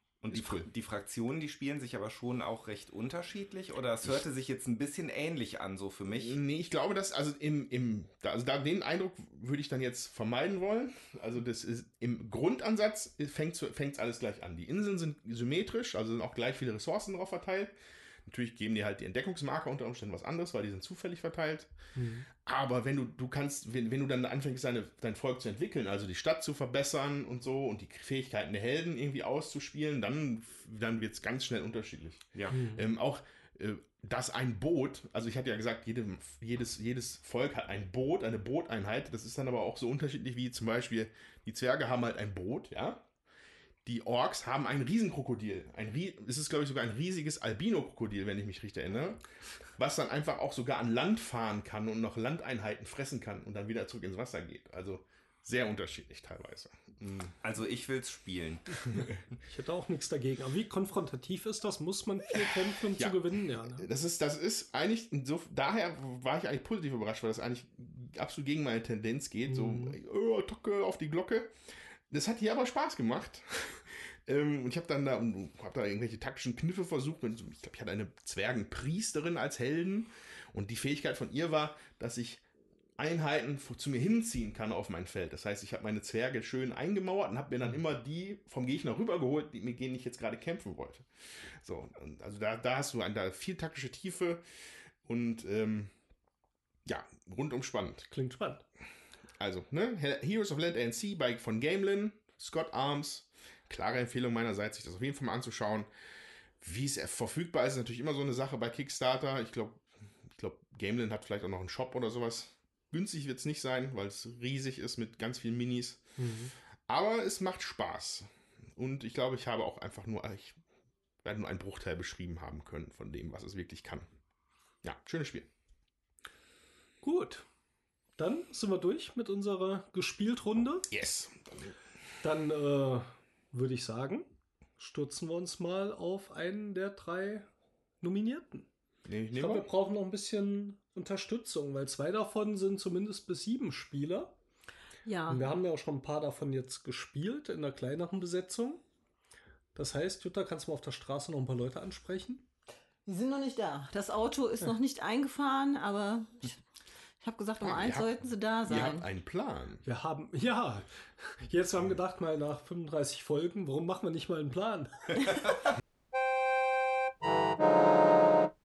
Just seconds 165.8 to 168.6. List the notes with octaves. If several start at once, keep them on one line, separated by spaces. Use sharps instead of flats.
C5 G5
G2 D3 E3 A#5 B5
D3 F3 F#3 G#3 D#4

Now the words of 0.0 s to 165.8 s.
und die, cool. die, Fraktionen, die spielen sich aber schon auch recht unterschiedlich oder es hörte sich jetzt ein bisschen ähnlich an, so für mich? Nee, ich glaube, dass, also im, im, also da den Eindruck würde ich dann jetzt vermeiden wollen. Also das ist, im Grundansatz fängt es alles gleich an. Die Inseln sind symmetrisch, also sind auch gleich viele Ressourcen drauf verteilt. Natürlich geben die halt die Entdeckungsmarker unter Umständen was anderes, weil die sind zufällig verteilt. Mhm. Aber wenn du, du kannst, wenn, wenn du dann anfängst, deine, dein Volk zu entwickeln, also die Stadt zu verbessern und so und die Fähigkeiten der Helden irgendwie auszuspielen, dann, dann wird es ganz schnell unterschiedlich. Ja. Mhm. Ähm, auch äh, dass ein Boot, also ich hatte ja gesagt, jede, jedes, jedes Volk hat ein Boot, eine Booteinheit. Das ist dann aber auch so unterschiedlich wie zum Beispiel die Zwerge haben halt ein Boot, ja die Orks haben ein Riesenkrokodil. Ein, es ist, glaube ich, sogar ein riesiges Albino-Krokodil, wenn ich mich richtig erinnere. Was dann einfach auch sogar an Land fahren kann und noch Landeinheiten fressen kann und dann wieder zurück ins Wasser geht. Also sehr unterschiedlich teilweise. Mhm. Also ich will es spielen. ich hätte auch nichts dagegen. Aber wie konfrontativ ist das? Muss man viel kämpfen, um ja. zu gewinnen? Ja, ne? das, ist, das ist eigentlich, so, daher war ich eigentlich positiv überrascht, weil das eigentlich absolut gegen meine Tendenz geht. Mhm. So, oh, Tocke auf die Glocke. Das hat hier aber Spaß gemacht. ähm, und ich habe dann da, hab da irgendwelche taktischen Kniffe versucht. Ich glaube, ich hatte eine Zwergenpriesterin als Helden. Und die Fähigkeit von ihr war, dass ich Einheiten zu mir hinziehen kann auf mein Feld. Das heißt, ich habe meine Zwerge schön eingemauert und habe mir dann immer die vom Gegner rübergeholt, die, mit denen ich jetzt gerade kämpfen wollte. So, also da, da hast du ein, da viel taktische Tiefe und ähm, ja, rundum spannend. Klingt spannend. Also, ne? Heroes of Land and Sea bei, von Gamelin, Scott Arms. Klare Empfehlung meinerseits, sich das auf jeden Fall mal anzuschauen. Wie es verfügbar ist, ist natürlich immer so eine Sache bei Kickstarter. Ich glaube, ich glaub, Gamelin hat vielleicht auch noch einen Shop oder sowas. Günstig wird es nicht sein, weil es riesig ist mit ganz vielen Minis. Mhm. Aber es macht Spaß. Und ich glaube, ich habe auch einfach nur, ich werde nur einen Bruchteil beschrieben haben können von dem, was es wirklich kann. Ja, schönes Spiel. Gut. Dann sind wir durch mit unserer Gespieltrunde. Yes. Dann äh, würde ich sagen, stürzen wir uns mal auf einen der drei Nominierten. Nee, ich, ich glaube, wir brauchen noch ein bisschen Unterstützung, weil zwei davon sind zumindest bis sieben Spieler. Ja. Und wir haben ja auch schon ein paar davon jetzt gespielt in einer kleineren Besetzung. Das heißt, Jutta, kannst du mal auf der Straße noch ein paar Leute ansprechen? Die sind noch nicht da. Das Auto ist ja. noch nicht eingefahren, aber ich ich habe gesagt, um ja, eins sollten sie da sein. Wir haben einen Plan. Wir haben, ja. Jetzt haben wir gedacht, mal nach 35 Folgen, warum machen wir nicht mal einen Plan?